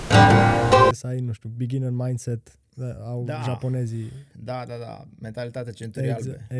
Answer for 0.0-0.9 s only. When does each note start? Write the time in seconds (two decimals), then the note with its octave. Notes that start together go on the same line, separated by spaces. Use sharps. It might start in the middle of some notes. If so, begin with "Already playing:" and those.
0.10 F2 D3 G3
0.30 A#2
0.72 G4 C5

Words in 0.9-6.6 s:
să ai, nu știu, beginner mindset uh, au Da. japonezii. Da, da, da. Mentalitatea centurii Exact, albe, care